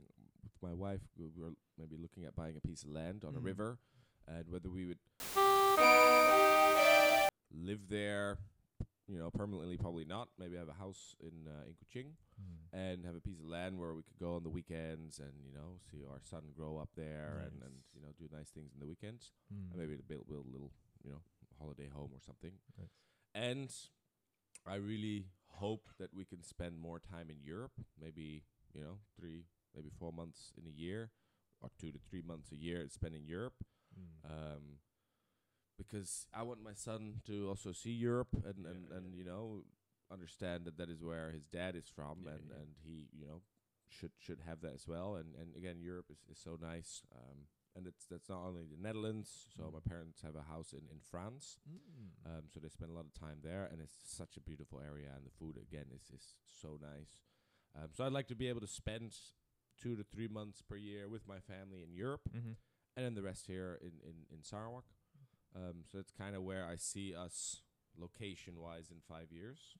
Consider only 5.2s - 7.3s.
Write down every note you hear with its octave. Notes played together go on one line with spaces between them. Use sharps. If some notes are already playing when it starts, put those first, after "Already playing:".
G4
B3 D#4 D7
G4
D5 E5 G5